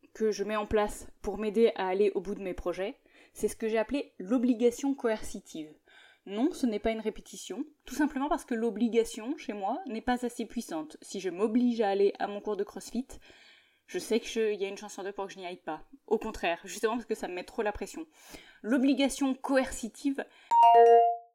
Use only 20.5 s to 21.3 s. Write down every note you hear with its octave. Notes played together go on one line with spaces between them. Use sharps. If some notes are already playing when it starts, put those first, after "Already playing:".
A#5
F5
A#4
F5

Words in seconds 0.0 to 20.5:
je mets en place pour m'aider à aller au bout de mes projets, c'est ce que j'ai appelé l'obligation coercitive. Non, ce n'est pas une répétition, tout simplement parce que l'obligation, chez moi, n'est pas assez puissante. Si je m'oblige à aller à mon cours de CrossFit, je sais qu'il y a une chance sur deux pour que je n'y aille pas. Au contraire, justement parce que ça me met trop la pression. L'obligation coercitive,